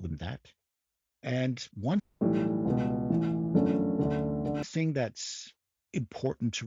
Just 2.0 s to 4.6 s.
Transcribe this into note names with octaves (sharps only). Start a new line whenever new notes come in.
B1 A2 E3 G3
C#2 B2
A1 A2 E3
G1 F#2 D3 A3 C#4
D2 D3
D3